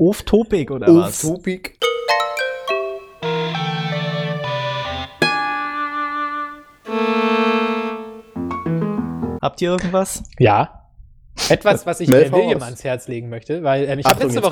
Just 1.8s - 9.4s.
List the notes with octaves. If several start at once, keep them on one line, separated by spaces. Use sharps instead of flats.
A#4 B4 D#6 C#7 F#7
D5 F5 A5 C6 A#6 C#7
E6
C5 G6 D7
G4 E5 C#6
E3 E4 F4 A#4
D3 A3 G5
D5
C3 G#3 B4
E2 C3
D4 G#5
A3 A#3
F2
C#6
E3
G#3
E2
E1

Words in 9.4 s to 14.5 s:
Habt ihr irgendwas? Ja. Etwas, was ich hau William ans Herz legen möchte, weil ähm, ich habe letzte Woche